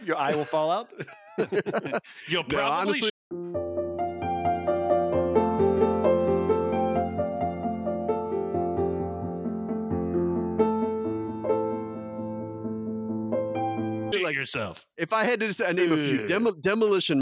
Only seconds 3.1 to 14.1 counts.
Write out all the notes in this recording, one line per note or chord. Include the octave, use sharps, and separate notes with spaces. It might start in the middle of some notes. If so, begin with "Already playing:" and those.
F3
F2 D5
F3 D5
F3 F5
F2 G5
F2 F5
F3 D5
F3 D5
F2 C5
A3 A4
F2 G4
G4
A3 A4
F3 C5
F2 G4
F3 A4
A3 G5
F2 F5
F2 D5
F2 F5
A3 F5
F3 D5
A3 A4
F3 G4
F2 F4
F2 G4
F2
F2
A3
A3
F2
F3
A3
A3 A4
A3
A2
A2
C5
A2 A4
A3
A3
A2
A2
A3
A3
A2
A3 C5
A2 G5
A2